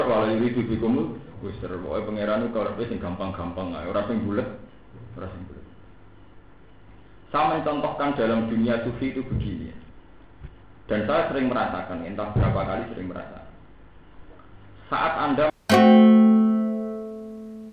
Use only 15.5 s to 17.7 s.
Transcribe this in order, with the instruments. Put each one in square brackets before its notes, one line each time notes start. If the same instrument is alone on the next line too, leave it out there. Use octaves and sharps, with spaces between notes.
[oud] A3 C4 F#4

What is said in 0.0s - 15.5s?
wala yuri dua bikumul wisra. Pokoke pangeran itu kalau sing gampang-gampang ae, ora sing bulet, ora sing bulet. Sama contohkan dalam dunia sufi itu begini. Dan saya sering merasakan, entah berapa kali sering merasakan. Saat Anda